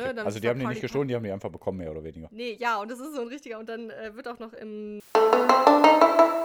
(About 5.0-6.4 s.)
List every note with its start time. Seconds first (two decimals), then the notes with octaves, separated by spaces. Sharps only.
5.15 A3
5.33 B3
5.49 C4
5.67 D4
5.84 D#4
6.01 E4
6.19 E4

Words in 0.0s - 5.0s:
ne? Dann also die da haben die nicht gestohlen, die haben die einfach bekommen, mehr oder weniger. Nee, ja, und das ist so ein richtiger. Und dann äh, wird auch noch im.